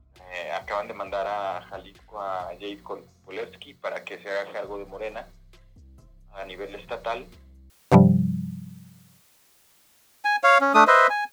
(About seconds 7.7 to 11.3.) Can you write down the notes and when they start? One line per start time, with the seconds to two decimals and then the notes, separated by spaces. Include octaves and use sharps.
7.92 G2 C3 F3 G3
10.25 G#5
10.44 C#5 F5
10.61 C#4
10.74 A3 D4 D#6
10.88 B4 C5 D#5 E5
11.10 G#5